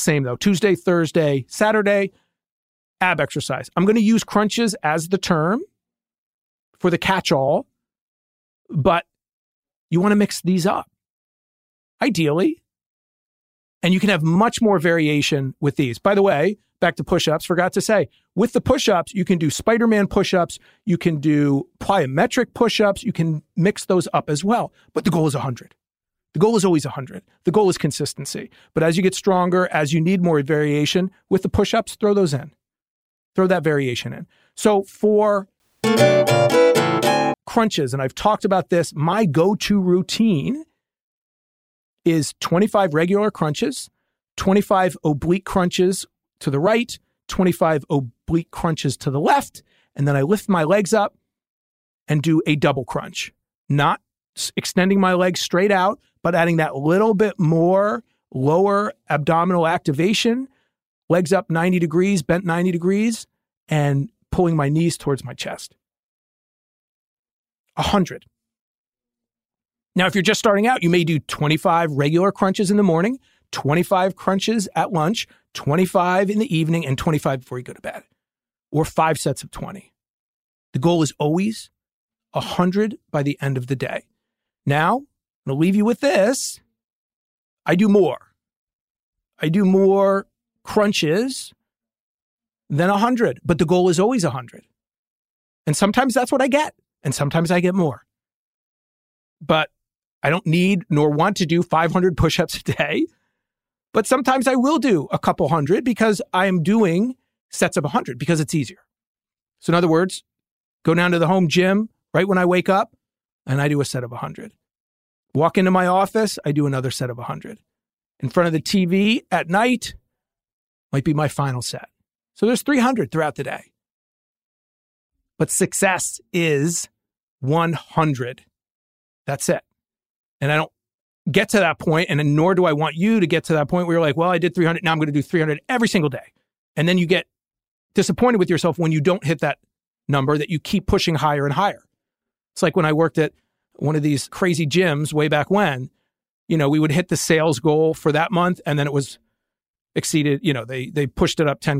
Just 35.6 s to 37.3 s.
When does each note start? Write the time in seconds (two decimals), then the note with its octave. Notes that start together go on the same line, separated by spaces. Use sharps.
35.84 A3 A#3
35.97 F#2 C3 F#3 D4 D5
36.27 A#2 C#3 D5 F5
36.50 C#4 E4 B4
36.75 A2 C#3 E3 E4 F4 A4
37.02 D2 A2 C4 G#5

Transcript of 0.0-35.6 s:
same though. Tuesday, Thursday, Saturday, ab exercise. I'm going to use crunches as the term for the catch all, but you want to mix these up. Ideally, and you can have much more variation with these. By the way, back to push ups, forgot to say, with the push ups, you can do Spider Man push ups, you can do plyometric push ups, you can mix those up as well. But the goal is 100. The goal is always 100. The goal is consistency. But as you get stronger, as you need more variation with the push ups, throw those in. Throw that variation in. So for